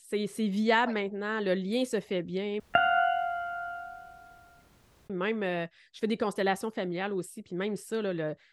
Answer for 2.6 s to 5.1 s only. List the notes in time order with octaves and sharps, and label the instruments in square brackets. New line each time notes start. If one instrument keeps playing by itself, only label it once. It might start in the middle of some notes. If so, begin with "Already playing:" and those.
[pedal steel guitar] F5 F#5